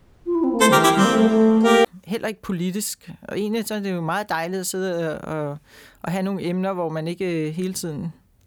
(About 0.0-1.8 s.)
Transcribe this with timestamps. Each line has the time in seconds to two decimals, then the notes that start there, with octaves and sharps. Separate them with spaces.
0.25 F4
0.34 E4
0.43 C4
0.52 A#3
0.60 A3 A4 C5
0.70 D3 G4 A#4
0.77 E3
0.83 E4 G4
0.95 G3 C4
1.04 A#3
1.12 A3
1.29 A3
1.64 A#3 G4 A#4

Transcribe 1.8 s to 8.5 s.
heller ikke politisk. Og egentlig så er det jo meget dejligt at sidde og, og have nogle emner, hvor man ikke øh, hele tiden